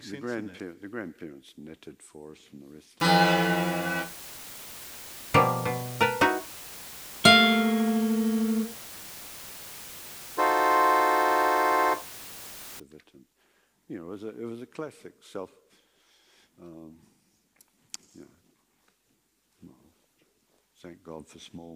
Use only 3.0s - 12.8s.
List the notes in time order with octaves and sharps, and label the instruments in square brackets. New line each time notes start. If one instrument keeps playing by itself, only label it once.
[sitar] F2 E3
[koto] B2 F3 G3 A#3 A#4
B2
A#4 B4 A5
D#4 E4 F#4
[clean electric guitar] A3 A#3 [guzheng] F5
[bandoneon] D#4 F4 F#4 A4 C5